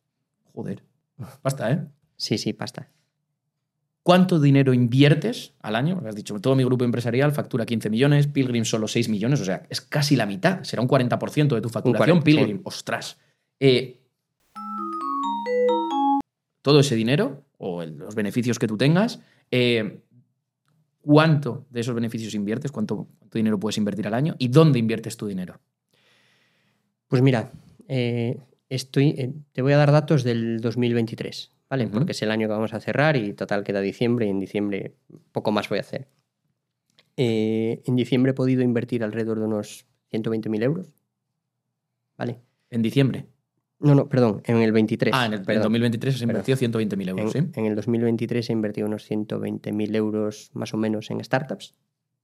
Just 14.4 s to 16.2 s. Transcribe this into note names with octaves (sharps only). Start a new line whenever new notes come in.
G#3 E6
E4 D#6
D#6
C#4 C#6
G#3 A#5
G#3 B4
E4 A#5
C#4 G#5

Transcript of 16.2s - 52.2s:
todo ese dinero, o el- los beneficios que tú tengas, eh, ¿cuánto de esos beneficios inviertes? ¿Cuánto, cuánto dinero puedes invertir al año? ¿Y dónde inviertes tu dinero? Pues mira, eh, estoy, eh, te voy a dar datos del 2023, ¿vale? Porque es el año que vamos a cerrar y total queda diciembre y en diciembre poco más voy a hacer. Eh, en diciembre he podido invertir alrededor de unos 120.000 euros, ¿vale? En diciembre. No, no, perdón, en el 23. Ah, en el en perdón. 2023 has invertido 120.000 En, euros, ¿sí? en el 2023 he invertido unos 120.000 euros más o menos en startups,